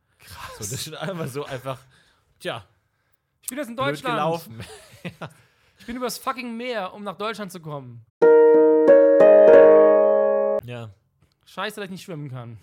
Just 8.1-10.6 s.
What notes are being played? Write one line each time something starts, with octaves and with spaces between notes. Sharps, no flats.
D#4 A#4
D#4
D#4 C#5
G#3 D#5
A#4
D#4 C#5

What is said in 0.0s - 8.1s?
Krass. So, das ist einfach so einfach, tja. Ich bin jetzt in Deutschland. Gelaufen. ja. Ich bin übers fucking Meer, um nach Deutschland zu kommen.